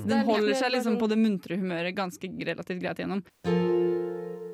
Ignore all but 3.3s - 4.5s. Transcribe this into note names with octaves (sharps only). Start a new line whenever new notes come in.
F3 F4 A4 A#4 G#5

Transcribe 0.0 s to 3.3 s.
ikke- Den er holder seg liksom sånn- på det muntre humøret ganske relativt greit gjennom.